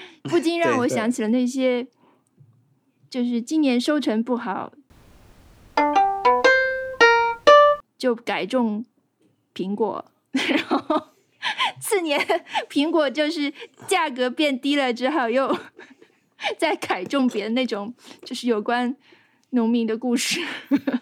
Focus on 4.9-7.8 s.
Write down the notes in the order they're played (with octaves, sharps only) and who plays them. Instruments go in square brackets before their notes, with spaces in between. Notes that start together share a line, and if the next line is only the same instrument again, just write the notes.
[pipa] D4
G4
B3
C5
A#4
D5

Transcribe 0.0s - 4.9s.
不禁让我想起了那些，就是今年收成不好